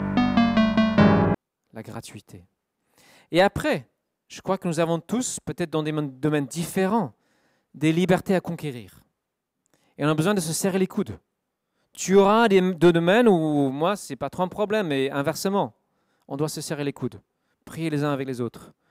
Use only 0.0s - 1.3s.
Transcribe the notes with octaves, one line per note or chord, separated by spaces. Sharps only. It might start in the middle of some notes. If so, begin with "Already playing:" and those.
Already playing: G1 G2 D3
B3
A#3
A3
A3
G#1 F#2 C#3 E3 G3 G#3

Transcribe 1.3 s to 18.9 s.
la gratuité. Et après, je crois que nous avons tous, peut-être dans des domaines différents, des libertés à conquérir. Et on a besoin de se serrer les coudes. Tu auras des, domaines où moi, c'est pas trop un problème, mais inversement, on doit se serrer les coudes, prier les uns avec les autres.